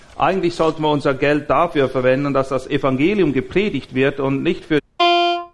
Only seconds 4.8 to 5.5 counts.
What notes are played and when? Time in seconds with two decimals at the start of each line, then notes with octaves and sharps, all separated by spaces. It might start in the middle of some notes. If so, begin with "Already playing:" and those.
5.00 F4